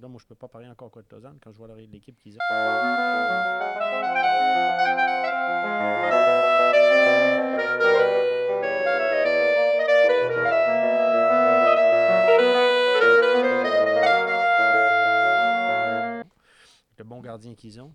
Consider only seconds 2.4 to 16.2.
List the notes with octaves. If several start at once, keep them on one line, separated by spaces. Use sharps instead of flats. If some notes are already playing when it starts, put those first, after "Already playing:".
Already playing: F5
A2
F#3
B3
B3
A2
F#3
F#3
G#3 F#5
G#3
E5
C4
F3 F#5
G5
G#2 F#5
C4
F3
F3
F#5
C4 G5
F3 G5
F#5
C4
E5
F5
C4
F3
G#3
G#2
F3
D#5
B2 E5
B2
B2
B2
B2 D5
C4
B2
C4
B2
B2
A#4
B2
A#4
G3
C5
B2 B4
B2
B2
G3
E2 C#5
F#3
F5
E2
E5
E2 D#5
E2 D5
A#3
A#3
A#3
D#5
A#3 D5
E2
B4
B2
A#4
E2
F5
B2 E5
A#3
B2
A#3
A#2
B3
A#2
A#2 D#5
A#2 E5
A#2
F#3
F#3 A#4
B3 B4
B3
B3
F#3
A4
A#2 A#4
A#2
B4
B3
C5
A#2
A2 D#5
A2 D#5
A#3
F#5
F5
F#3
A#3 F5
A#3
A2
A2
A2
A2
F#3
A#3
F#3
A2
A#3
A#3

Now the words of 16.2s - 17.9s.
ont. Le bon gardien qu'ils ont.